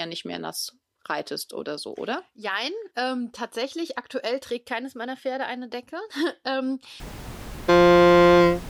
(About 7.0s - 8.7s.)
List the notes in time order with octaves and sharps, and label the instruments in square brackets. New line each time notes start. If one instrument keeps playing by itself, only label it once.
[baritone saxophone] F3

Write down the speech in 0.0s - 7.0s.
nicht mehr nass reitest oder so, oder? Jein, ähm, tatsächlich, aktuell trägt keines meiner Pferde eine Decke. ähm,